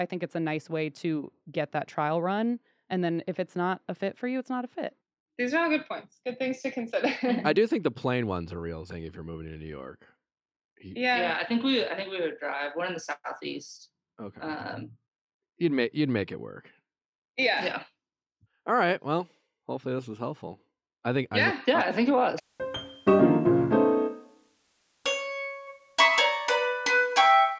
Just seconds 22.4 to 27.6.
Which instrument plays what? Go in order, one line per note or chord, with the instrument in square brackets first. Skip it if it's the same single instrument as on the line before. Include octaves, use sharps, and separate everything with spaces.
[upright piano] C5
G7
G2 G3 G4 D#5 C#6 E7
D3 D#3 F3 F#3 A#3
F#1 A#2 C#3 F3
A3 B3 C#4 D#4 A4 C5
[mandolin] C#5
E5 B5 C#6 D#6
C#5 D5 A#5 C#6
B4 D5 B5
B4
E5 G5 C#6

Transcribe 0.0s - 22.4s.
I think it's a nice way to get that trial run. And then if it's not a fit for you, it's not a fit. These are all good points. Good things to consider. I do think the plane one's a real thing if you're moving to New York. yeah. Yeah, I think we I think we would drive. We're in the southeast. Okay. Um, you'd make you'd make it work. Yeah. yeah, All right. Well, hopefully this was helpful. I think I, Yeah. yeah, I think it was.